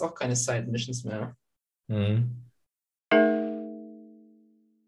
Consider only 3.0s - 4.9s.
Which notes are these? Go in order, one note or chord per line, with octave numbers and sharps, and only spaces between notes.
A3 D#4 G#4 A#4 E5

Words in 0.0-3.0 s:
auch keine Side-Missions mehr. Mhm.